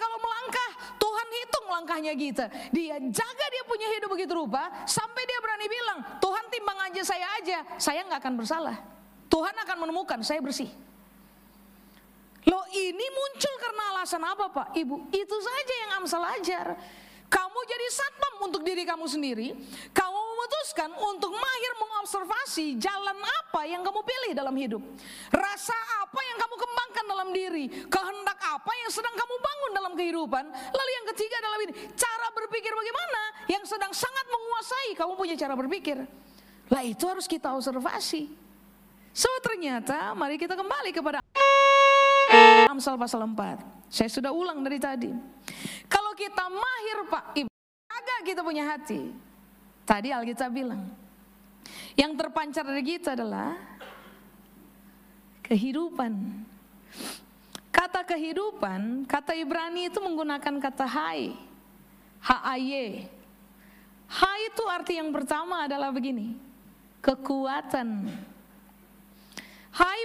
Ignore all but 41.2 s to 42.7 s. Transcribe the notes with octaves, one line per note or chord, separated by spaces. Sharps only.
C#5
A#3 A4